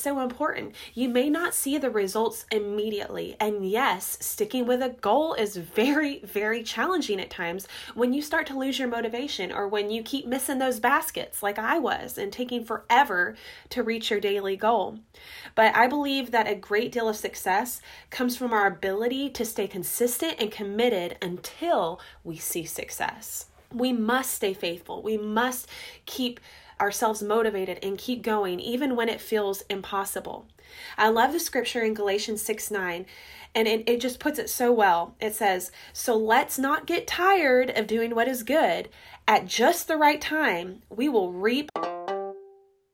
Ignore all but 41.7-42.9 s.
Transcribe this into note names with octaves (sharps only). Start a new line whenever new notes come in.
E3
F3
G3